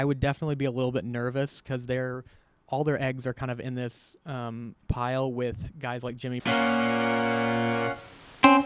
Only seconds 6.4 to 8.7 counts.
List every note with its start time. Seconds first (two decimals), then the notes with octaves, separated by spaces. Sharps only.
6.47 A#2 A#3 C#4 F5 F#5
8.44 C4 C#4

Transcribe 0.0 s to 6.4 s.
would definitely be a little bit nervous because they're all their eggs are kind of in this um, pile with guys like Jimmy